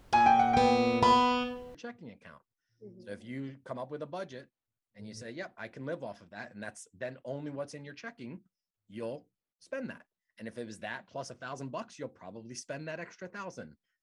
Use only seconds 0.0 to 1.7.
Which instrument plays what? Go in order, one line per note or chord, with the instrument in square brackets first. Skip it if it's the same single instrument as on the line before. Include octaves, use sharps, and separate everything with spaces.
[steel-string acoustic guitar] A#2 [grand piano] G#5
[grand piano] G5
F#5
[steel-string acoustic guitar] B3 [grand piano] G5
[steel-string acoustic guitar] B3 [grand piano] B5